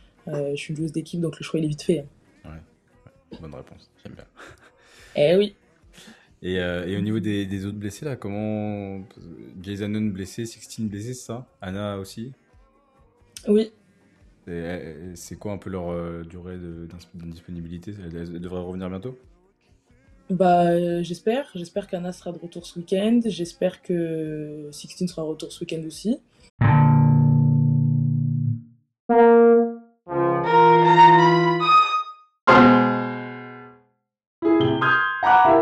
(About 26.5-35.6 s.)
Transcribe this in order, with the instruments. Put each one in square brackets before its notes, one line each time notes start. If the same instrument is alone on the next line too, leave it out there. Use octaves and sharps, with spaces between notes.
[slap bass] A#2 D3
[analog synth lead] A#3
[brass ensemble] C#2 F3
[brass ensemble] E3 F4 [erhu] A#4
[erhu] A#5
B5
D#6
[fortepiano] B2 G#3 C5 C6 F6
[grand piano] E4 G#4
C3 G7
C6 D#6 F6 G6 G#6
F#5 A#5 B5 D6 F#6
E4 G4 A#4 E5 F5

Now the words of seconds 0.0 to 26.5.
je suis une joueuse d'équipe, donc le choix il est vite fait. Ouais, bonne réponse, j'aime bien. Eh oui. Et, et, au niveau des, des, autres blessés, là, comment. Jason blessé, Sixteen blessé, c'est ça? Anna aussi? Oui. C'est quoi un peu leur durée d'indisponibilité? Elle devrait revenir bientôt? Bah, euh, j'espère. J'espère qu'Anna sera de retour ce week-end. J'espère que Sixtine sera de retour ce week-end aussi.